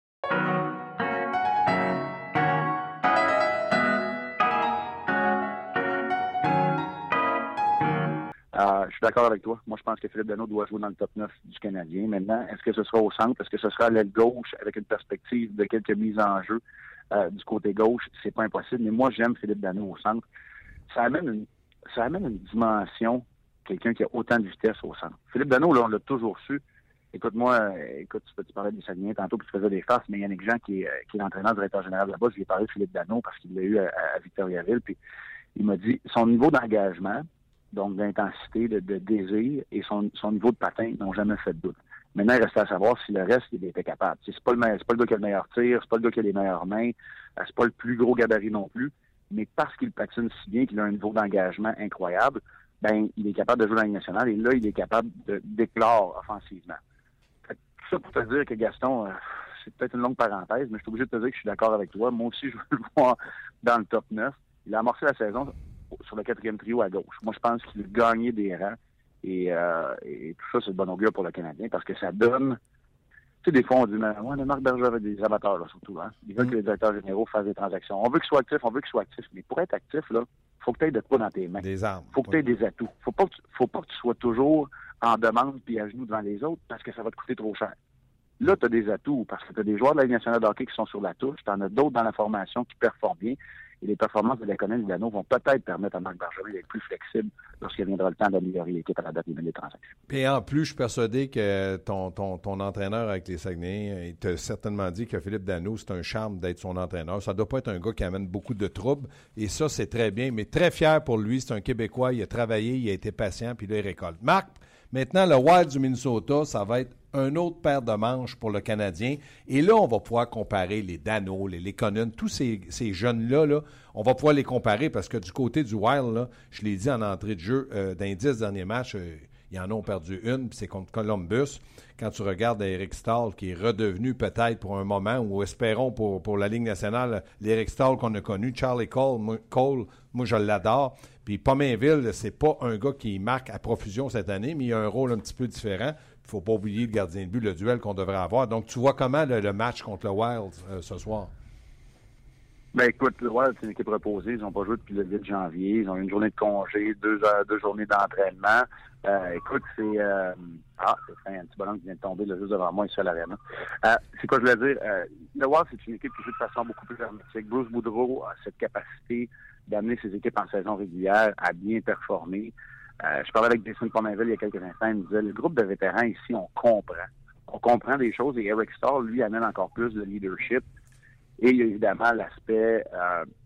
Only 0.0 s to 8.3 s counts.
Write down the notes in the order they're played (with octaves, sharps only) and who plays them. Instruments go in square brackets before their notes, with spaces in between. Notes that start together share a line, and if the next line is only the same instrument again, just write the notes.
[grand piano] C#5
[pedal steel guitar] D#3 F#3 B3 F#4 A#4 [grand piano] B4
[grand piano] F#5
[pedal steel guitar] A#3 C#4 F#4
[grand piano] F#5
G#5
G#5
[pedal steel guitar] C#3 F#3 A#3 D#4 [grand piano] E5
[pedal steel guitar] D#3 A#3 C#4 F#4 C#5 [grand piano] F#5
[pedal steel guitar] C#4 E4 G#4 B4 D#5 [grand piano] F#5
[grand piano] E5
D#5
E5
[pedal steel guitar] G#3 B3 F#4 [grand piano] E5
[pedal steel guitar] A#3 E4 G#4 D#5 [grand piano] F#5
[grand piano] G#5
A#5
[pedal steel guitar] G#3 C#4 F#4 [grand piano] G#5
[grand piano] F#5
E5
[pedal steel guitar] A#3 C#4 F#4 A#4
[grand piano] F#5
F#5
[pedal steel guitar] D#3 F#3 C#4 [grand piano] G#5
[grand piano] A#5
[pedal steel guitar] A#3 C#4 E4 B4 D#5
[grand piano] G#5
[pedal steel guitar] D#3 F#3 A#3